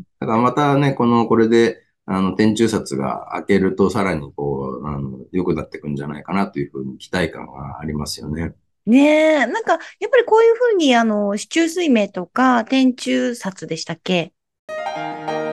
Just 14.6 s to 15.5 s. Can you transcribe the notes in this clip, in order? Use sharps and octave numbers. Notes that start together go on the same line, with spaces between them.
D#5
F5
G5
D#3 F5 G#5
D#3
A#3 D#5 G5